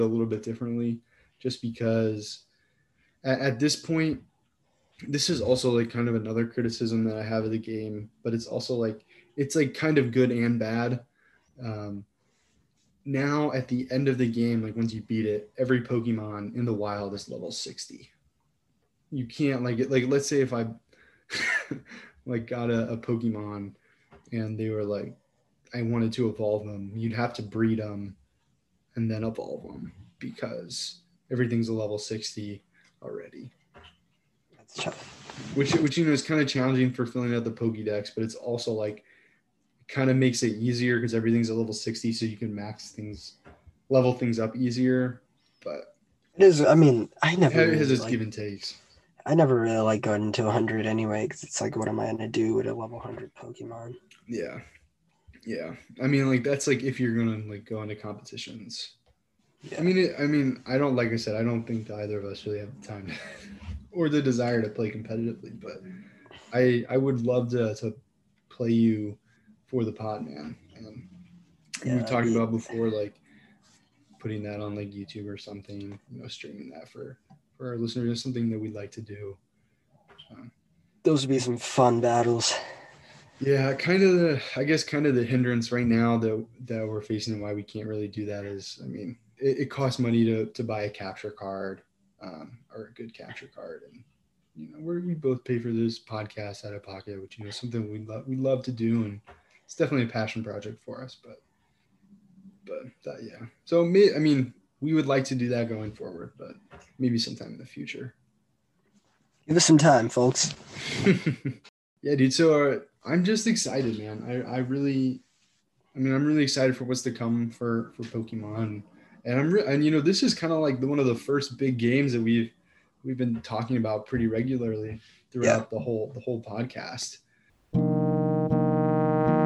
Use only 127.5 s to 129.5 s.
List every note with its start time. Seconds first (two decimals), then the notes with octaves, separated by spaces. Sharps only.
127.74 C3 D#3 F3 A#3 D4
128.50 C3 D#3 F3 A#3 D4
129.26 D3 F3 A#3